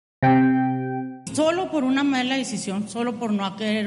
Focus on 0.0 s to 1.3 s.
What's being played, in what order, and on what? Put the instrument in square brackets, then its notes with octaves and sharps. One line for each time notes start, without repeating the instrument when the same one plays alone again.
[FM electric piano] C3 G5